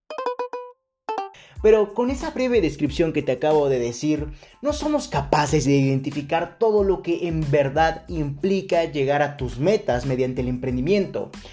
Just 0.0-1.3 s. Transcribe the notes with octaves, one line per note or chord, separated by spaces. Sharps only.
D#5
C5
B4
B4
B4
A4
G4